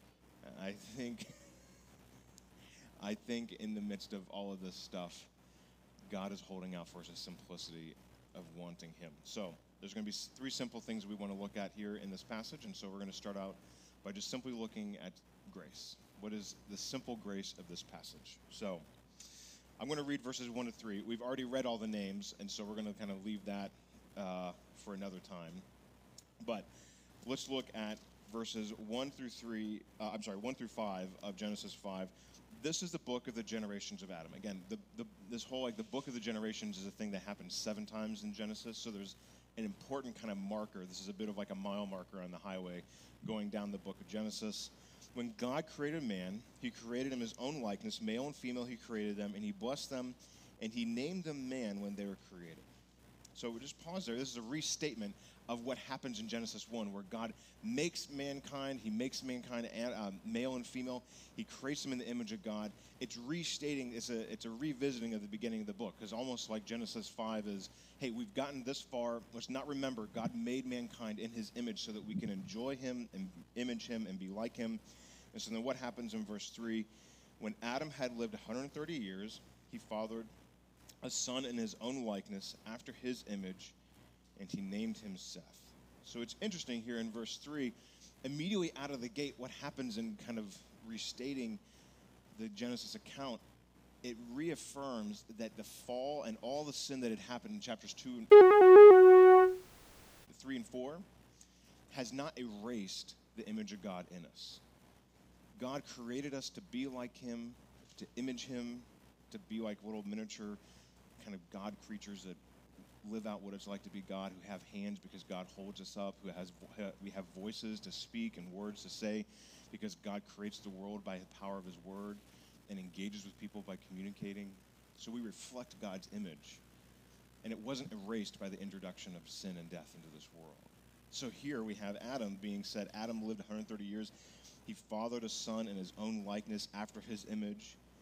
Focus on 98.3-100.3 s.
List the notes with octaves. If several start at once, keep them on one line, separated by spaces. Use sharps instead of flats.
G#4
F#4
G#4
F#4
G#4
F#4